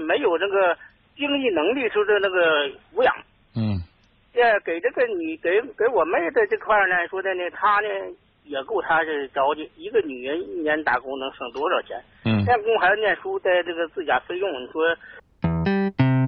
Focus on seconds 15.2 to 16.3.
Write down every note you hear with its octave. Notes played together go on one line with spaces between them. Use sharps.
E2
G3
C3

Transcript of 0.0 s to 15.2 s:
没有那个经济能力，就是那个抚养。嗯。呃，给这个你给给我妹的这块呢，说的呢，她呢也够她这着急。一个女人一年打工能省多少钱？嗯。现供孩子念书，在这个自家费用，你说